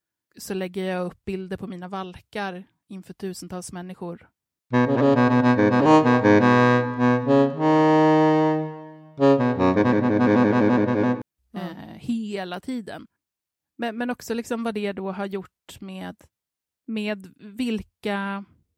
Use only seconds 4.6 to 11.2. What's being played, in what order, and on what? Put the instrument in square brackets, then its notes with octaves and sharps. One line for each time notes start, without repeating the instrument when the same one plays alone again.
[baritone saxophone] B2
C#3
B2
C#3
B2
B2
B2
G#2
B2
C#3
D#3
B2
G#2
B2
B2
C#3
D#3
C#3
B2
F#2
G#2
B2
G#2
B2
G#2
B2
G#2
B2
G#2
B2
G#2
B2
G#2
B2
G#2
B2